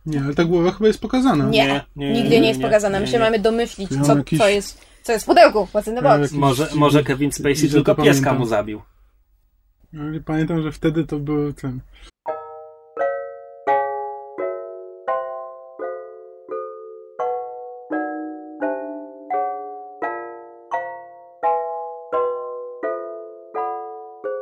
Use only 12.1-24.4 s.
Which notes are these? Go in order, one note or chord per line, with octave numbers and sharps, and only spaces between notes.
A#4 D#5 G5 A#5
A#4 C#5 F5
G#4 C#5 F5 G#5
F#4 A#4 C#5 E5
C5 E5 G5 C6
F#4 A4 C5 F5
F#4 A4 C5
B4 D#5 F#5 A5 C#6
D#4 F#4 A#4 D5 F#5
D4 G4 C5 E5 A5
G#4 C#5 F#5
F4 A#4 D5 F5 A5
C5 F5 A#5 C#6
B4 E5 G#5 C6
F#4 B4 D#5 G5 C6
F4 A4 C5 E5
F4 A4 D5 F#5 B5
G#4 C5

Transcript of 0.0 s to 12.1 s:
Nie, ale ta głowa chyba jest pokazana. Nie, nie, nie nigdy nie, nie jest pokazana. My się mamy domyślić, co, jakiś... co jest co jest w pudełku, in the box. Może, może Kevin Spacey tylko pieska mu zabił. Ale pamiętam, że wtedy to było ten.